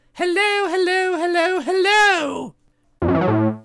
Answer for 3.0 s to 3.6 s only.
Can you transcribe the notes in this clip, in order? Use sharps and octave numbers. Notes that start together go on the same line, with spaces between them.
F2
F#2
E3
F#3
A2